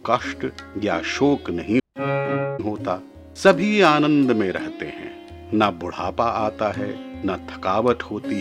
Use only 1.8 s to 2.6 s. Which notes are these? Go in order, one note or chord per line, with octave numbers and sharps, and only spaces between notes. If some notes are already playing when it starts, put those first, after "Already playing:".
C#3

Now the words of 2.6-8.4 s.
होता। सभी आनंद में रहते हैं। न बुढ़ापा आता है, न थकावट होती